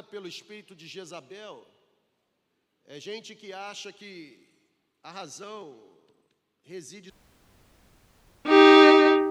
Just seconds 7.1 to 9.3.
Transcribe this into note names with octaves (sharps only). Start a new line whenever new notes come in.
D#4 G4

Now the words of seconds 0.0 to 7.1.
pelo espírito de Jezabel é gente que acha que a razão reside